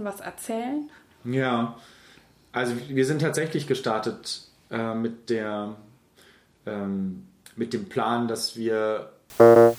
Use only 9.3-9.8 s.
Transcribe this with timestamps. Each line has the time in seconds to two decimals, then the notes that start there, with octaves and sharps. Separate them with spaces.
9.39 A#2
9.56 A#2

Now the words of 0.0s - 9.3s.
was erzählen? Ja, also wir sind tatsächlich gestartet äh, mit der ähm, mit dem Plan, dass wir